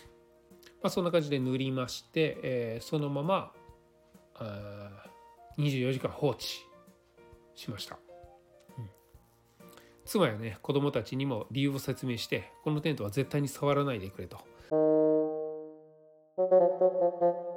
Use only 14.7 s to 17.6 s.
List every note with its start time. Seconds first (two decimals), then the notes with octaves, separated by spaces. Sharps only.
14.72 D#3
16.38 F#3
16.51 F#3
16.60 F3
16.81 F#3
17.01 F3
17.21 F3